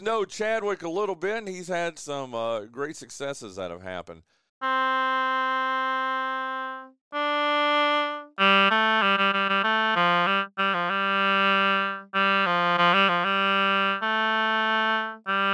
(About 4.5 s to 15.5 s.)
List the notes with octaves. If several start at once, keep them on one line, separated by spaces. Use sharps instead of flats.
C4
D4
G3
A3
G3
G3
G3
G3
A3
F3
G3
G3
F3
G3
G3
F3
F3
G3
F3
G3
A3
G3